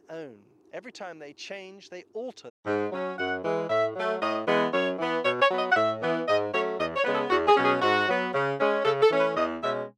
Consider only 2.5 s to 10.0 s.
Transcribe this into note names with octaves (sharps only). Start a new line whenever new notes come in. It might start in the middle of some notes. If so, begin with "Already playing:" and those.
G#2
F#3 C#4
F#2 F#5
E3 G#3
A2 E5
F#3 A3
A2 D#5
E3 G#3 B3
F#2 C#5
E3 B3
B2 C#5
C#5
F#3 B3
D#5
F#5
A2 E5
E3 B3
G#2 D#5
F#3 A3 C#4 C#5
E2 D#5
C#5
C#3 G#3 B3
A4
E2 F#4
G#4
B2 F#3 C#4
G#4
G#2 F#4
F#3 B3
C#3
G#3 C#4
C#3 A4
A4
E3 A3 C#4
B4
E2 D#5
B2 G#3 C#4 E5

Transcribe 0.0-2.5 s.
own. Every time they change, they alter